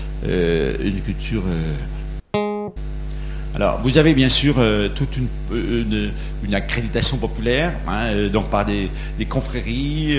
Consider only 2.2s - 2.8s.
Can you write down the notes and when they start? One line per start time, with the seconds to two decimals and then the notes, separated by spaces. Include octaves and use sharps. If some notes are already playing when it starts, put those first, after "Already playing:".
2.34 G#3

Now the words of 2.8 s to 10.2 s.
alors, vous avez bien sûr euh, toute une, accréditation populaire, hein, euh, donc par des, confréries,